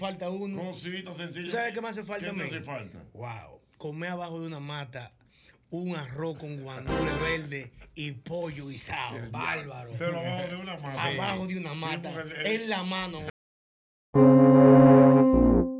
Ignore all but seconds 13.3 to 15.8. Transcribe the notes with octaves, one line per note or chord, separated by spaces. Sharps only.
C#3 C4
A#1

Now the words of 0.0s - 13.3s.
falta a uno. Cositas sencillas. ¿Tú sabes qué me hace falta ¿Qué a mí? te hace falta? Wow. Comer abajo de una mata un arroz con guandules verdes y pollo guisado. Bárbaro. Pero abajo de una mata. Abajo de una mata. porque el- el- en la mano,